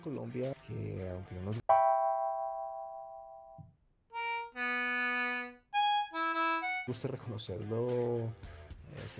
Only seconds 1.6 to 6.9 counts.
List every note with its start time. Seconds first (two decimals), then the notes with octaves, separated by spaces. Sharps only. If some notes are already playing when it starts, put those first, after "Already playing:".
1.69 E5 G5 B5 C#6
4.13 A#4
4.55 B3
5.74 G#5
6.14 E4
6.34 E4
6.62 F#5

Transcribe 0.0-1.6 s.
Colombia que, aunque no nos